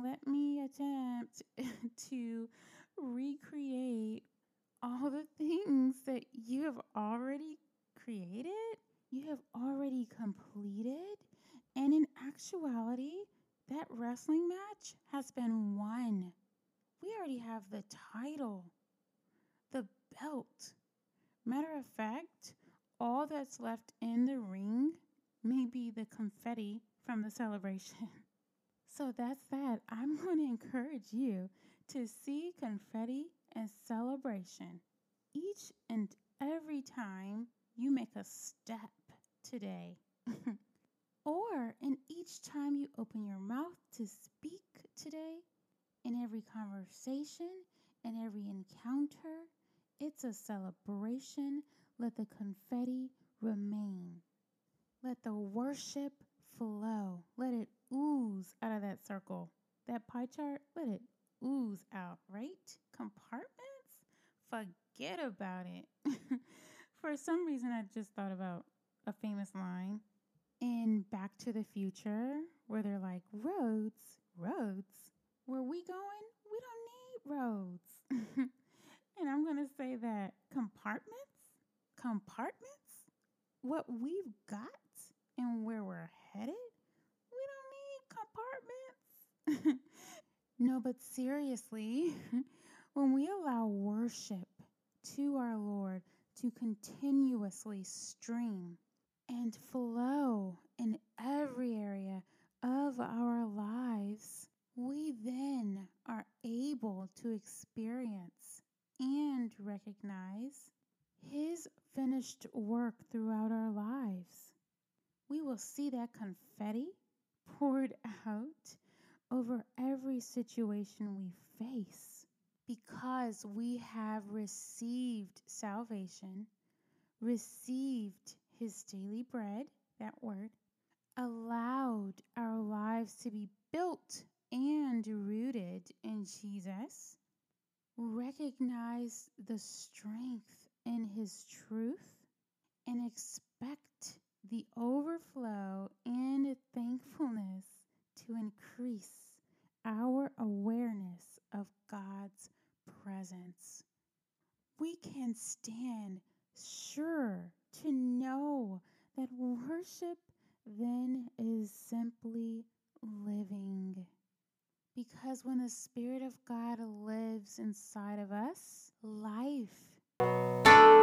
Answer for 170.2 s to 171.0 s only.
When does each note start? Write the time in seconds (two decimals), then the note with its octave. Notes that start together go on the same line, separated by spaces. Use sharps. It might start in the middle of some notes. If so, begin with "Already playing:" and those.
Already playing: B2 F#3 B3
170.65 A3 D4 A4 B4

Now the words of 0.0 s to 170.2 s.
Let me attempt to recreate all the things that you have already created, you have already completed. And in actuality, that wrestling match has been won. We already have the title, the belt. Matter of fact, all that's left in the ring may be the confetti from the celebration. So that's that. I'm going to encourage you to see confetti and celebration each and every time you make a step today. or in each time you open your mouth to speak today, in every conversation, in every encounter, it's a celebration. Let the confetti remain. Let the worship flow. Let it ooze out of that circle. That pie chart, let it ooze out, right? Compartments? Forget about it. For some reason, I just thought about a famous line in Back to the Future where they're like, roads, roads. Where we going? We don't need roads. and I'm going to say that compartments, compartments, what we've got and where we're headed, we don't need compartments. no, but seriously, when we allow worship to our Lord to continuously stream and flow in every area of our lives, we then are able to experience and recognize His finished work throughout our lives. We will see that confetti poured out over every situation we face because we have received salvation, received His daily bread, that word, allowed our lives to be built and rooted in Jesus, recognize the strength in His truth, and expect the overflow and thankfulness to increase our awareness of God's presence. We can stand sure to know that worship then is simply living. Because when the Spirit of God lives inside of us, life,